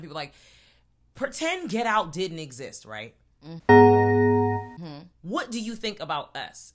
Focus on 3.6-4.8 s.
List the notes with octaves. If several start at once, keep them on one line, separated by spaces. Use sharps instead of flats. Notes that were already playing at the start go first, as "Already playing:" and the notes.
G#2 B3 G#4 F#5 A#5 A#6